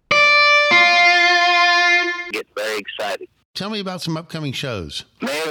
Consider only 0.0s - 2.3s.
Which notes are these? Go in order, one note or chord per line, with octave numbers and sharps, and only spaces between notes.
D5
F4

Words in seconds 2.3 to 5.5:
getting very excited. Tell me about some upcoming shows. Man,